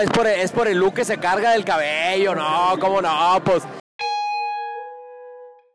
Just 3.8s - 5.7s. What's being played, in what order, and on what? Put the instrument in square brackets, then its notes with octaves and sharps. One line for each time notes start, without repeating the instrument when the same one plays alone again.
[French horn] A#4 [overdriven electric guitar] G#5
[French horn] B4